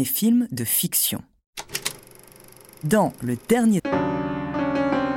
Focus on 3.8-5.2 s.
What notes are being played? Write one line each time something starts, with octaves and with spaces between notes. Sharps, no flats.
C#4
D#2 C#3 F#3 D4
D4
C#4
C#4
C4